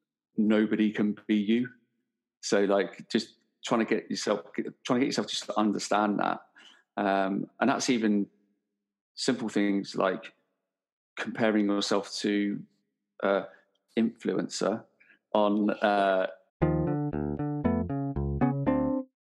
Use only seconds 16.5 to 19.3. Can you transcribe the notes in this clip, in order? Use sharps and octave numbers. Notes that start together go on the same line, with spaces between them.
D#2 D#3 F3
D3
D2
D3
F2 A3 B3
C#3
C#2
C#3 B3 C#4
D2 C4 D4